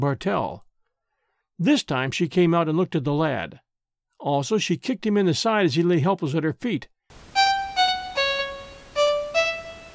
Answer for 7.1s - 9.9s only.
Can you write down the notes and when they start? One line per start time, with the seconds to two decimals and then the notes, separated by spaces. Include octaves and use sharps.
7.36 G5
7.77 F#5
8.16 C#5
8.96 D5
9.35 E5